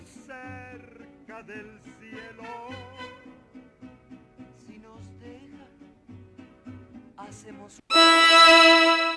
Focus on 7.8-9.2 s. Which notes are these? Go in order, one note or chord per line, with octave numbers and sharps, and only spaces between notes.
E4 E6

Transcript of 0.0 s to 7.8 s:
cerca del cielo. Si nos deja, hacemos